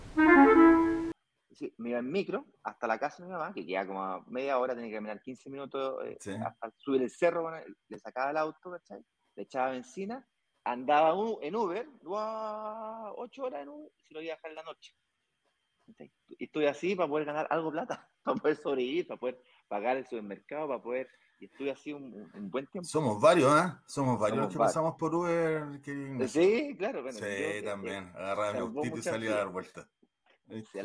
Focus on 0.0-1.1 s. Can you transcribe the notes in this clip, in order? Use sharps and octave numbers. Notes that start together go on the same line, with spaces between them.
D#4
F4
C#4
A4
E4